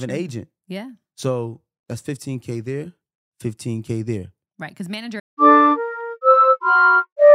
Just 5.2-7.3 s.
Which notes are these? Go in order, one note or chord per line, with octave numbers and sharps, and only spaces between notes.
D4 A4 A5 D6
A#4
C5 E6
F#4 B5 C6 F6
D5 D#5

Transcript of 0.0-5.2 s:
an agent. Yeah. So that's 15K there, 15K there. Right. Because manager